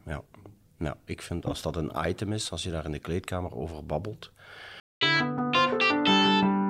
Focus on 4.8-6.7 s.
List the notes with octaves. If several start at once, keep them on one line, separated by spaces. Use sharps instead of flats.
D3 E4
B3
B3
F4 C5
A4
G4
D4
G3 A4
G3
G3